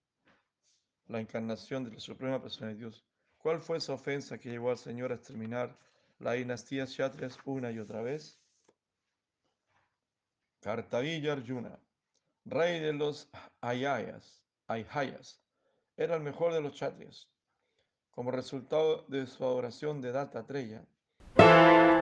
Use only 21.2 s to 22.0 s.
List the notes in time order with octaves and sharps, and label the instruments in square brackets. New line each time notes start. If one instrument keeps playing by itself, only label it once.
[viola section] E3 [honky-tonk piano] F4 A4 [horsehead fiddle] C5 A5 [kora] E5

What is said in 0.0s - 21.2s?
la encarnación de la Suprema Persona de Dios. ¿Cuál fue esa ofensa que llevó al señor a exterminar la dinastía Kshatriyas una y otra vez? Kartavilla Arjuna, rey de los Ayayas, Ayhayas, era el mejor de los Kshatriyas. Como resultado de su adoración de Dattatreya,